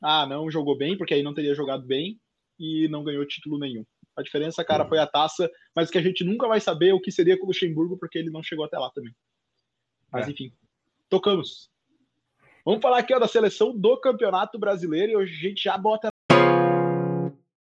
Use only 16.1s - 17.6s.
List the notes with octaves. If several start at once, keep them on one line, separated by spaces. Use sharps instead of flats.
C#3 F3 B3 C#4 F4 G#4